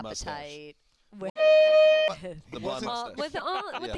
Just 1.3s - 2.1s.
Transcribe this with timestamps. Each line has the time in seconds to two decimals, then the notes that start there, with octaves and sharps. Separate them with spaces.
1.38 D#5
1.69 D#5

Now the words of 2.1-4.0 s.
What? With, The blonde well, with all, with Yeah.